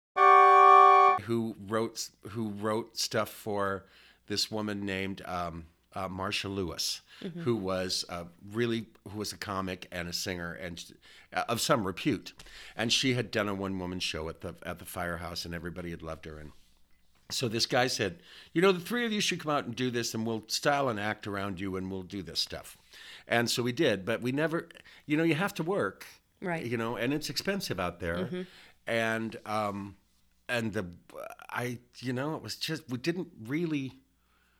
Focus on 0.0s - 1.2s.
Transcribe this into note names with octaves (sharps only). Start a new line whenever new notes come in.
G4 D5 F#5 G5 C#6 D6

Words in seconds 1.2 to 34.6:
who wrote who wrote stuff for this woman named um, uh, Marsha Lewis, who was uh, really who was a comic and a singer and uh, of some repute, and she had done a one woman show at the at the firehouse, and everybody had loved her and. So this guy said, "You know, the three of you should come out and do this, and we'll style and act around you, and we'll do this stuff." And so we did, but we never, you know, you have to work, Right. You know, and it's expensive out there, and um, and the I, you know, it was just we didn't really.